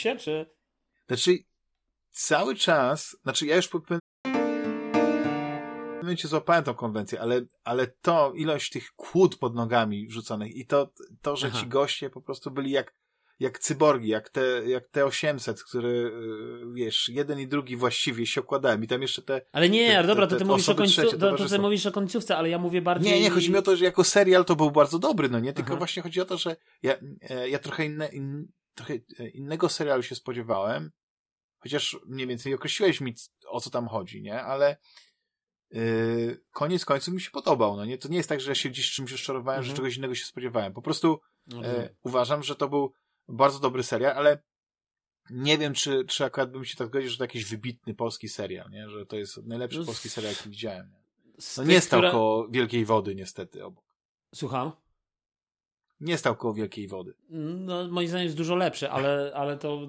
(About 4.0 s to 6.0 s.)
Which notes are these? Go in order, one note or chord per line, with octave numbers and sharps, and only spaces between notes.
C4
A#3 D4 A4
A3
A#3 D4 D#4
D3